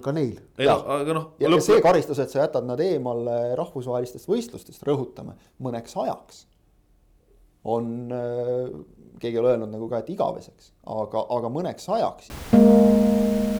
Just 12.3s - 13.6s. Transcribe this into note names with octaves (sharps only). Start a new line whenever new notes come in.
G#3 A#3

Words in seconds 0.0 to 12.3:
ka neil. aga noh. ja lõpp... see karistus, et sa jätad nad eemale rahvusvahelistest võistlustest, rõhutame, mõneks ajaks. on äh,, keegi ei ole öelnud nagu ka, et igaveseks, aga, aga mõneks ajaks